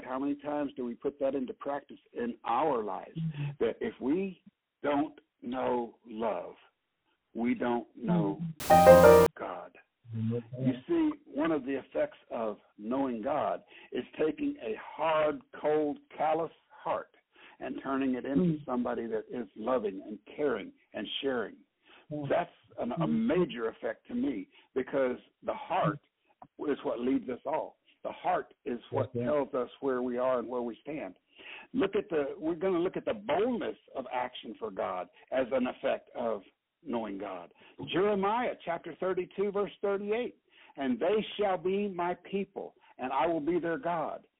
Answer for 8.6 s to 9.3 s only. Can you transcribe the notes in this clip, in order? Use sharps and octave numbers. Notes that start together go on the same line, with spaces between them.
F2 D#5 G5
F2 C5 D#5
A#4 D5